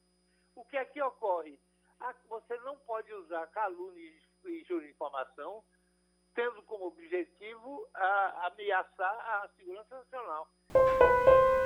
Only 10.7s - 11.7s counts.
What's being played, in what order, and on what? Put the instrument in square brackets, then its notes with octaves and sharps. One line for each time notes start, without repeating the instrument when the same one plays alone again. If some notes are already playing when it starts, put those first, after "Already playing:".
[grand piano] C5
B4
C5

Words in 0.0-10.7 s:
o que é que ocorre? Você não pode usar calúnia e informação tendo como objetivo a, ameaçar a segurança nacional